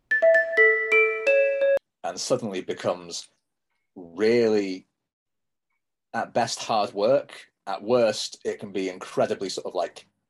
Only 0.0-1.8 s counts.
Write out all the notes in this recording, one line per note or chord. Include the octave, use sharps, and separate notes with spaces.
A6
E5
A6
A4 B6
A4 D7
C#5 E7
C#5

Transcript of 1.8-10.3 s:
and suddenly becomes really, at best, hard work. At worst, it can be incredibly sort of like